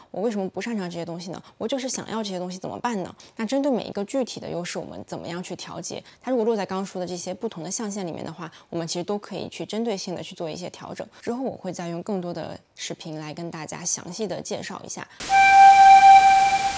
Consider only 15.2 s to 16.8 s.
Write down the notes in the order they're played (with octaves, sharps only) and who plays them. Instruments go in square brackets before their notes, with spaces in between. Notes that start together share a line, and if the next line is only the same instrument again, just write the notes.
[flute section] G5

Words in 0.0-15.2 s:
我为什么不擅长这些东西呢？我就是想要这些东西怎么办呢？那针对每一个具体的优势，我们怎么样去调节？它如果落在刚刚说的这些不同的象限里面的话，我们其实都可以去针对性的去做一些调整。之后我会再用更多的视频来跟大家详细的介绍一下。